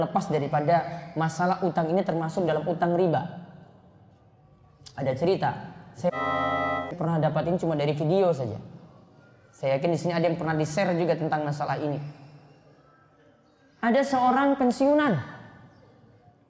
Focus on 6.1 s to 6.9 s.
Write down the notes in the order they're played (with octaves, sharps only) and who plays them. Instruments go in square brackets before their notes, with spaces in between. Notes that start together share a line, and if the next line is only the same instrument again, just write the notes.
[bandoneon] F2 C#3 C4 D#5 E5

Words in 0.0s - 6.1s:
lepas daripada masalah utang ini termasuk dalam utang riba. Ada cerita, saya